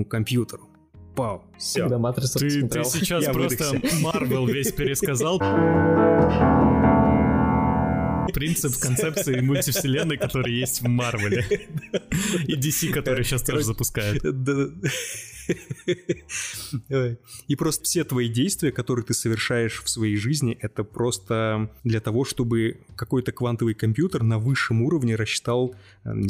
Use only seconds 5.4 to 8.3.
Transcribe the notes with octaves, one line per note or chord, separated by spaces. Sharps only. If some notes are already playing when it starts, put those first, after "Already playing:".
Already playing: G2
E3 A3
G2
E3 A3
E1
D2 C3
E1
D2 C3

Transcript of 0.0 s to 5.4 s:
компьютеру. Пау, все. Ты, ты сейчас Я просто Марвел весь пересказал,